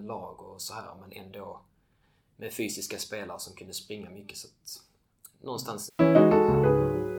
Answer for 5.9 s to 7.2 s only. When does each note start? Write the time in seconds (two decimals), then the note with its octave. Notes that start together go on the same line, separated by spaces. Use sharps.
5.99 E3 C#4 E4
6.15 G#3 D#4 F#4
6.31 G#3 F#4 A4
6.48 C#2
6.54 A4
6.63 G#2 G#4 B4
6.79 F#3
6.94 F#3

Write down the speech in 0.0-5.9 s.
lag och så här men ändå med fysiska spelare som kunde springa mycket så att någonstans